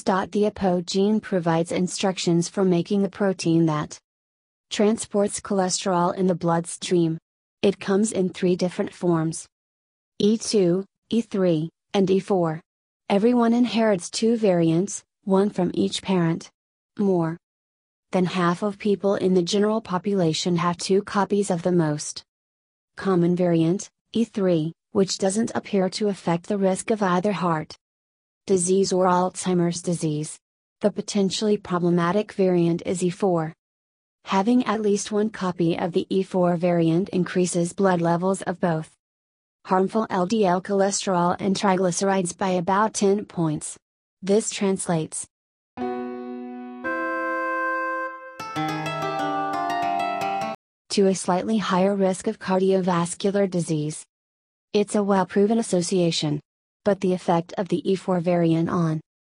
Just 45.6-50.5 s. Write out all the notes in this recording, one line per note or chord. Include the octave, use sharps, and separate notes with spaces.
B3 F#4
E4 C5
A4
D#3
G#4
E5
G4
D4
F4
A#5
G3
E5
G3
A3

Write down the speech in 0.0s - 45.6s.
The APOE gene provides instructions for making the protein that transports cholesterol in the bloodstream. It comes in three different forms E2, E3, and E4. Everyone inherits two variants, one from each parent. More than half of people in the general population have two copies of the most common variant, E3, which doesn't appear to affect the risk of either heart disease or Alzheimer's disease. The potentially problematic variant is E4. Having at least one copy of the E4 variant increases blood levels of both harmful LDL cholesterol and triglycerides by about 10 points. This translates